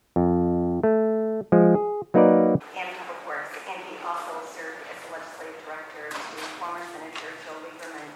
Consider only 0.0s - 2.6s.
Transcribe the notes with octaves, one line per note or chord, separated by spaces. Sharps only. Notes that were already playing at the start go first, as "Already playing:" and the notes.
F2
A3
F3 G#3
G#4
F#3 A#3 D#4 A#4 B4 D5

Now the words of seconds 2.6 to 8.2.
and Public Works, and he also served as legislative director to former Senator Joe Lieberman